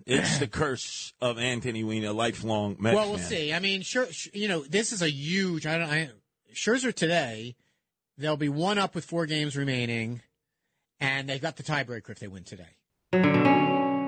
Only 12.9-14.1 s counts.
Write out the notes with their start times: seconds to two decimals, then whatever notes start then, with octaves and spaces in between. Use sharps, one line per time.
13.13 F#3
13.23 D3
13.34 B2
13.45 C#4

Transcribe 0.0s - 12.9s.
It's the curse of Anthony Weiner, lifelong Mets well, we'll fan. see. I mean, sure, you know, this is a huge. I don't. I, Scherzer today, they'll be one up with four games remaining, and they've got the tiebreaker if they win today.